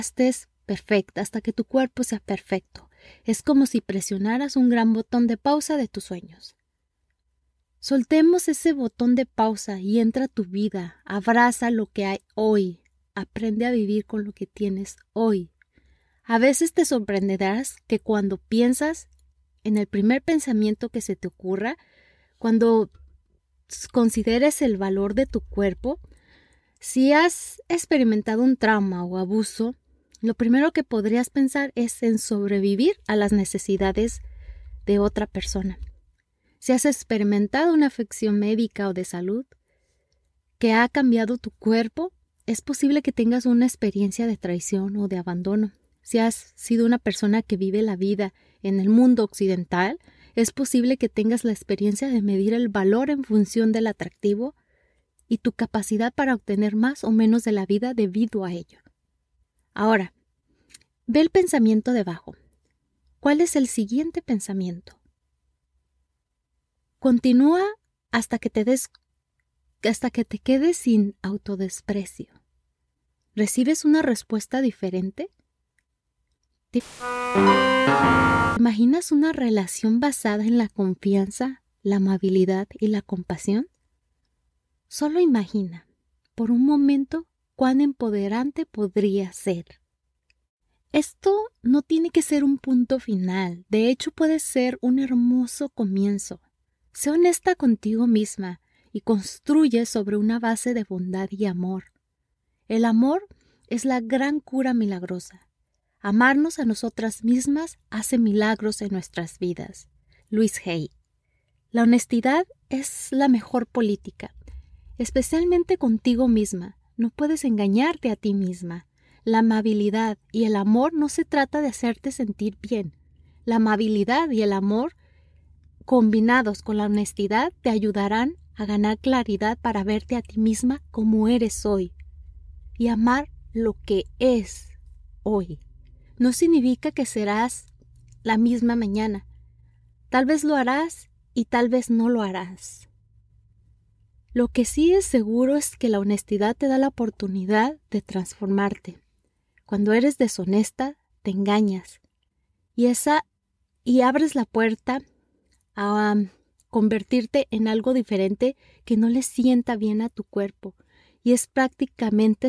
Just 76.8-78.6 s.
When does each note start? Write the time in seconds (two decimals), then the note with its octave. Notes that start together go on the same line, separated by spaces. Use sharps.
77.01 B3
77.35 G2 G3
77.47 C4 B5 D6
77.87 C#3 A#3
78.01 G#1 F2 A#3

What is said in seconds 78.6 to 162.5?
imaginas una relación basada en la confianza, la amabilidad y la compasión? Solo imagina, por un momento, cuán empoderante podría ser. Esto no tiene que ser un punto final, de hecho puede ser un hermoso comienzo. Sé honesta contigo misma y construye sobre una base de bondad y amor. El amor es la gran cura milagrosa. Amarnos a nosotras mismas hace milagros en nuestras vidas. Luis Hay. La honestidad es la mejor política, especialmente contigo misma. No puedes engañarte a ti misma. La amabilidad y el amor no se trata de hacerte sentir bien. La amabilidad y el amor combinados con la honestidad te ayudarán a ganar claridad para verte a ti misma como eres hoy y amar lo que es hoy. No significa que serás la misma mañana. Tal vez lo harás y tal vez no lo harás. Lo que sí es seguro es que la honestidad te da la oportunidad de transformarte. Cuando eres deshonesta, te engañas y esa y abres la puerta a convertirte en algo diferente que no le sienta bien a tu cuerpo, y es prácticamente